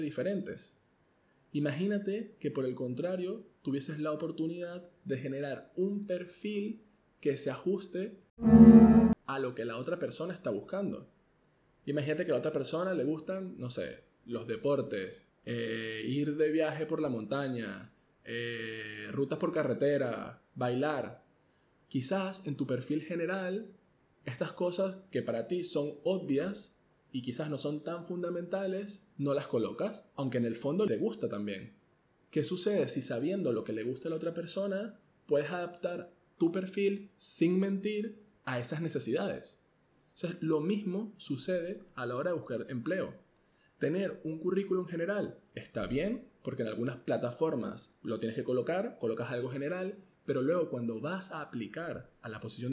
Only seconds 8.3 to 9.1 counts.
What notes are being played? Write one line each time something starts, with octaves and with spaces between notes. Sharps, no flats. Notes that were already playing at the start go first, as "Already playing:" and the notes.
D#2 D#3 F#3 A3 A#3